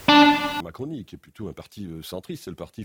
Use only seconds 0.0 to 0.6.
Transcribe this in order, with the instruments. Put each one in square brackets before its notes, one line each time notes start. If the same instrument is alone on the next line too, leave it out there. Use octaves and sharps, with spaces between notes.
[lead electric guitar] D4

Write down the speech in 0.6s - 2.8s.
Macronie, qui est plutôt un parti centriste. C'est le parti